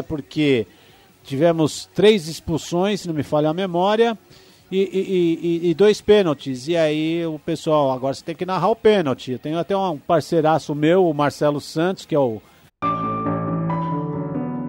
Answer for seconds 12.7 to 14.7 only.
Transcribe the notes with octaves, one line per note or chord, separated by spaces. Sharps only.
A1 D6
A2
A1
E3
D4 B5
D3
F#2
B3